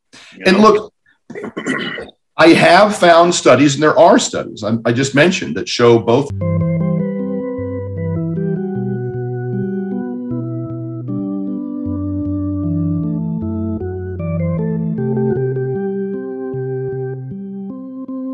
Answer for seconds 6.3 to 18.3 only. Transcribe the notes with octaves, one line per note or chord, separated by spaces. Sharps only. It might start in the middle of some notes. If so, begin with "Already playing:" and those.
Already playing: G2
E3 C5
C5
G3 C5
B4
C4
G2
E3 B4
E4
G3 G4
F#4
B2
B2
G3
B3
B2 E4
B2
G3 D4
B3
F#2
F#2
E3
A3
F#2 E4
F#2 F#4
E3 D5
C5
A3 A4
C3 G4
G4
F#4
C3 G4
G4
G3
C4
C3
C3
G3
C4
C4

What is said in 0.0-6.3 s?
And know? look, I have found studies, and there are studies I, I, just mentioned that show both